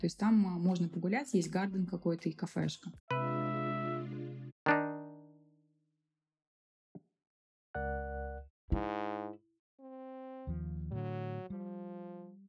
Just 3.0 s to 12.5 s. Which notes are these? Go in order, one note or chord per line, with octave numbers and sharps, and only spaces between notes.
C3 G#3 D4 F4 B4 E5
D#3 D4 D#4
C#2 A#4 D5 F#5 F#6
G#2 E4
C4
D#2 F3
A2 D3 F#3
F3 G3